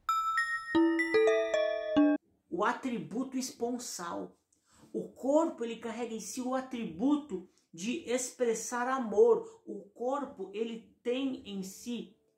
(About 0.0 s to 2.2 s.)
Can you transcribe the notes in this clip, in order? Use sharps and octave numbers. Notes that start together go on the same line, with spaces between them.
E6
A#6
E4
B6
A4
E5
D#5
D4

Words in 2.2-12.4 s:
o atributo esponsal. O corpo ele carrega em si o atributo de expressar amor. O corpo ele tem em si